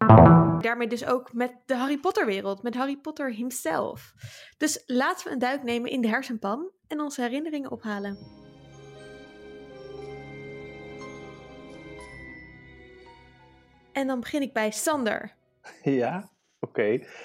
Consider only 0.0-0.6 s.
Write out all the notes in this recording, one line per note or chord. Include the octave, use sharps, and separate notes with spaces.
A3
A2
E2
E3